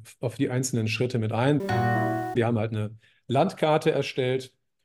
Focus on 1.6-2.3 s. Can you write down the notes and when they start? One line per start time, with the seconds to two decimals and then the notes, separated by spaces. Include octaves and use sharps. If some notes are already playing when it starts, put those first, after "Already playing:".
Already playing: G3
1.69 A#2 F#4
1.95 E4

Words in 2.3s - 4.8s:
Wir haben halt eine Landkarte erstellt